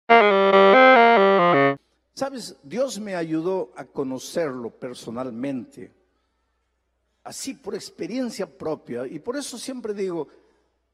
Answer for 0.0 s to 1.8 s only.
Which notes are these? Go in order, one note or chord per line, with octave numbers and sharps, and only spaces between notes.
A#3
G#3
G3
G3
C4
A#3
G3
F3
C#3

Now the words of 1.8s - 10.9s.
Sabes, Dios me ayudó a conocerlo personalmente, así por experiencia propia. Y por eso siempre digo,